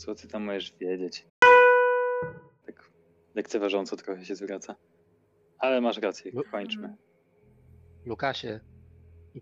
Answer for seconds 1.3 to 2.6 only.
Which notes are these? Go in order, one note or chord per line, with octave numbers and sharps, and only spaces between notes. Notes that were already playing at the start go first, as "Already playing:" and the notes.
B4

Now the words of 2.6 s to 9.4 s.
Tak lekceważąco trochę się zwraca. Ale masz rację, Lu- kończmy. Lukasie i